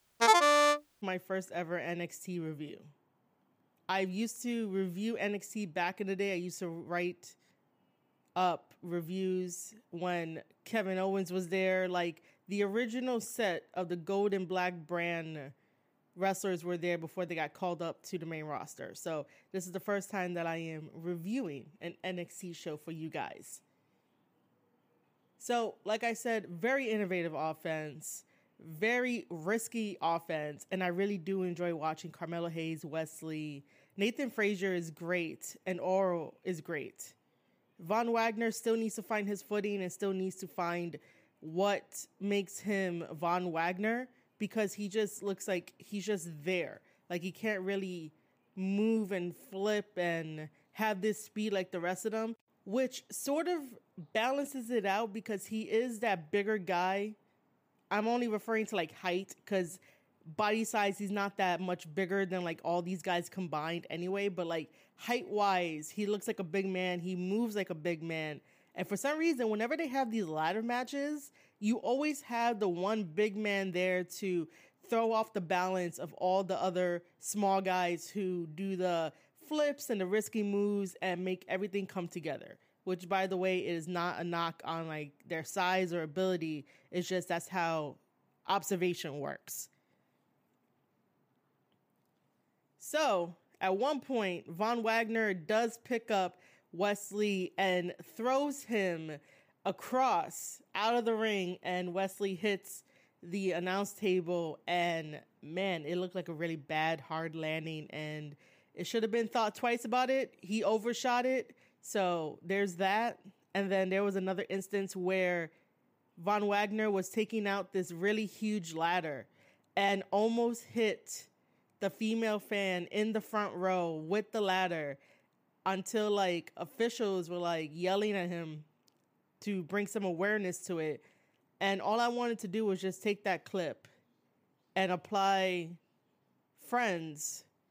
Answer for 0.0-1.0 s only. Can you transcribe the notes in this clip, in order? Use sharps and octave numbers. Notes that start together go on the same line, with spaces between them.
A#3
A4
F4
D4